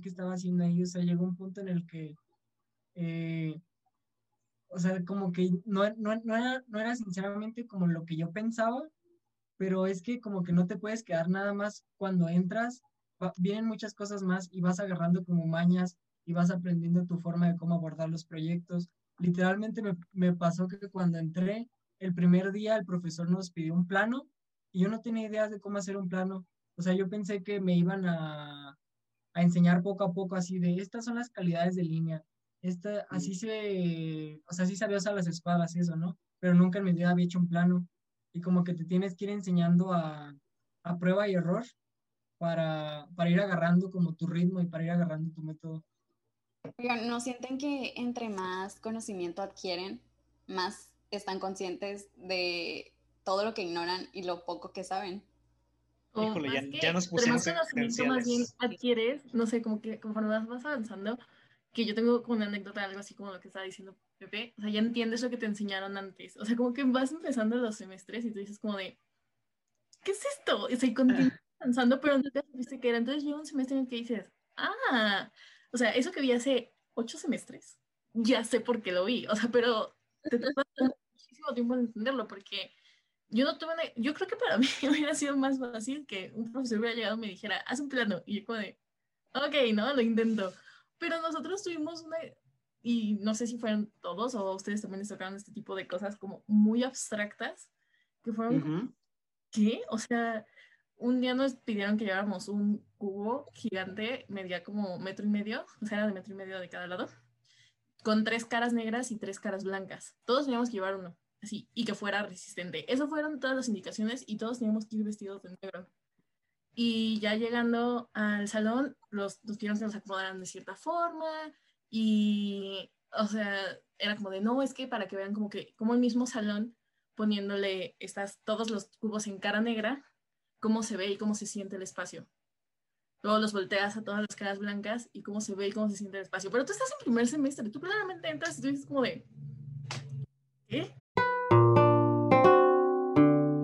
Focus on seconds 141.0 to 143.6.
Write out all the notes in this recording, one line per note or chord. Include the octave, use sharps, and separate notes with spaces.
B4
A#2
D4
C4
F#4
D3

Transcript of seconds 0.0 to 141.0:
qué estaba haciendo ahí, o sea, llegó un punto en el que, eh, o sea, como que no, no, no era, no era sinceramente como lo que yo pensaba, pero es que como que no te puedes quedar nada más cuando entras, va- vienen muchas cosas más y vas agarrando como mañas y vas aprendiendo tu forma de cómo abordar los proyectos. Literalmente me, me pasó que cuando entré, el primer día el profesor nos pidió un plano y yo no tenía ideas de cómo hacer un plano. O sea, yo pensé que me iban a, a enseñar poco a poco así de, estas son las calidades de línea, esta, así se, o sea, sí sabía usar las espadas eso, ¿no? Pero nunca en mi vida había hecho un plano y como que te tienes que ir enseñando a, a prueba y error para, para ir agarrando como tu ritmo y para ir agarrando tu método. Oigan, ¿no sienten que entre más conocimiento adquieren, más están conscientes de todo lo que ignoran y lo poco que saben? O Híjole, más ya- que- ya nos pero más pusimos en conocimiento más bien adquieres, no sé, como que conforme vas, vas avanzando, que yo tengo como una anécdota, algo así como lo que estaba diciendo Pepe, o sea, ya entiendes lo que te enseñaron antes, o sea, como que vas empezando los semestres y tú dices como de, ¿qué es esto? O sea, y continúas avanzando, pero no te supiste que era, entonces llega un semestre en el que dices, ah, o sea, eso que vi hace ocho semestres, ya sé por qué lo vi, o sea, pero te tarda muchísimo tiempo en entenderlo, porque yo no tuve, una- yo creo que para mí hubiera sido más fácil que un profesor hubiera llegado y me dijera, haz un plano, y yo como de, ok, no, lo intento, pero nosotros tuvimos una, y no sé si fueron todos o ustedes también les tocaron este tipo de cosas como muy abstractas, que fueron Ujú. ¿qué? O sea, un día nos pidieron que lleváramos un cubo gigante, medía como metro y medio, o sea, era de metro y medio de cada lado, con tres caras negras y tres caras blancas. Todos teníamos que llevar uno, así, y que fuera resistente. Eso fueron todas las indicaciones y todos teníamos que ir vestidos de negro. Y ya llegando al salón, los, nos pidieron que nos acomodaran de cierta forma y, o sea, era como de, no, es que para que vean como que, como el mismo salón, poniéndole estas, todos los cubos en cara negra, cómo se ve y cómo se siente el espacio. Luego los volteas a todas las caras blancas y cómo se ve y cómo se siente el espacio. Pero tú estás en primer semestre, tú claramente entras y tú dices como de, ¿qué?